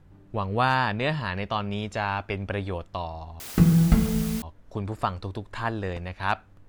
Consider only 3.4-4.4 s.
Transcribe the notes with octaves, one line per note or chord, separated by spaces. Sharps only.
E3
A3